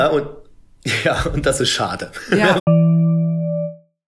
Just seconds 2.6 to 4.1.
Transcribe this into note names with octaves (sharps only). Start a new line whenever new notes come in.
E3 D5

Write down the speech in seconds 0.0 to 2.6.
Ja, und ja, und das ist schade, ja.